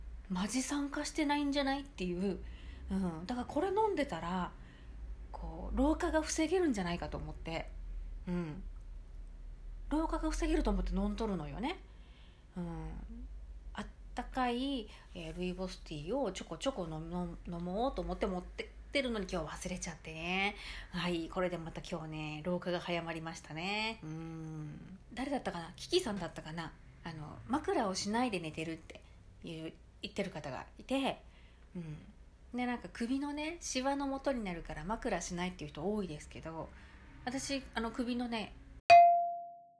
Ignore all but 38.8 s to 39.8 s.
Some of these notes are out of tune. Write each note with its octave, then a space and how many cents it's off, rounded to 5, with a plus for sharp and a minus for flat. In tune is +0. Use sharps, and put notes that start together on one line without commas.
F5 -15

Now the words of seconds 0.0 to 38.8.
マジ酸化してないんじゃないっていう、うん、だからこれ飲んでたらこう老化が防げるんじゃないかと思って、うん、老化が防げると思って飲んどるのよね。うん、ったかい、えールイボスティーをちょこちょこ飲もうと思って持ってってるのに今日忘れちゃってね。はいこれでまた今日ね老化が早まりましたね。うん。誰だったかな？キキさんだったかな？あの枕をしないで寝てるって言ってる方がいて。うん。でなんか首のねシワの元になるから枕しないっていう人多いですけど私あの首のね